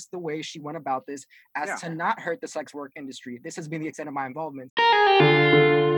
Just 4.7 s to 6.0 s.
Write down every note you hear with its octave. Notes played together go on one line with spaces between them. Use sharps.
A#4
G#4
G4
D3 F4
D3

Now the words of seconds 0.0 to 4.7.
the way she went about this as yeah. to not hurt the sex work industry. This has been the extent of my involvement.